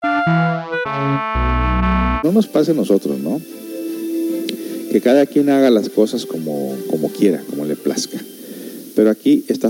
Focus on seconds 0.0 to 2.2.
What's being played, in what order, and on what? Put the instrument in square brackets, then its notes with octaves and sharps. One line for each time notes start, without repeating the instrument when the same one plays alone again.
[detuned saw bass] D4 [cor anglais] F5
[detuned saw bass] E3
[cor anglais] B4
[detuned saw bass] C#3 [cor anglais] A3
[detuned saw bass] B1
[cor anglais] A3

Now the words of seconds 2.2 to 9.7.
no nos pase a nosotros, ¿no? Que cada quien haga las cosas como, como quiera, como le plazca. Pero aquí esta